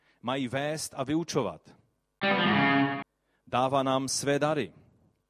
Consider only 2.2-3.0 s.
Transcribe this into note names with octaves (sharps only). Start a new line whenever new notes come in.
G3
B3
F3
G#2
C#3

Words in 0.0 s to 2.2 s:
mají vést a vyučovat.